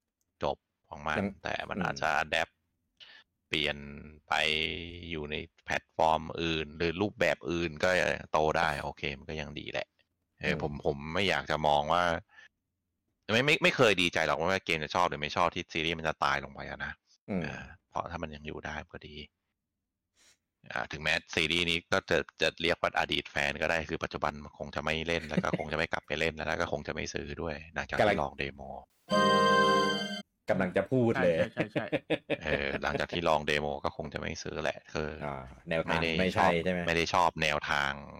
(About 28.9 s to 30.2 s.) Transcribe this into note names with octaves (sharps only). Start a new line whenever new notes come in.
G2 D#3 G3 G#3 C5 D#5 F5 G6